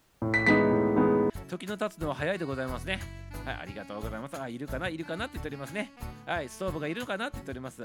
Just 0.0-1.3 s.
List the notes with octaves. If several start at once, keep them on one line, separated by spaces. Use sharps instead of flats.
A2
B6
G#3 B3 D#4 B6
A2
G#3 B3 D#4